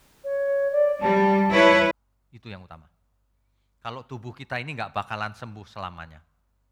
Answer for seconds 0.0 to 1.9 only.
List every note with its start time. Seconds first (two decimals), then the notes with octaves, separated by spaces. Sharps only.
0.24 C#5
0.72 D5
1.02 G3 A5
1.52 E4 B4 C#5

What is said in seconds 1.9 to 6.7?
Itu yang utama. Kalau tubuh kita ini nggak bakalan sembuh selamanya.